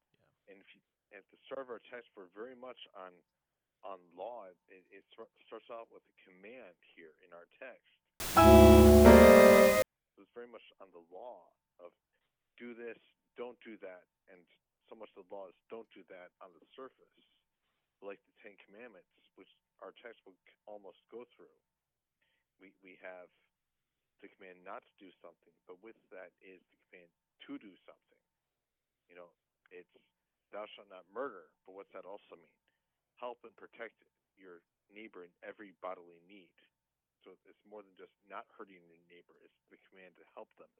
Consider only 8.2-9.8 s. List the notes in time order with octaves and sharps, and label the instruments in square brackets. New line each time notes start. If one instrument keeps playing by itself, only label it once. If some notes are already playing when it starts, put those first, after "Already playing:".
[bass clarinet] D2 [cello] G#2 [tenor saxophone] E4 [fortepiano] G#5 E6
[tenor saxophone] G3 [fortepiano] A3 A#3 [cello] C5 D#5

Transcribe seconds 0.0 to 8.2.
Yeah. And if you at the start of our text, we're very much on on law. It, it starts out with a command here in our text.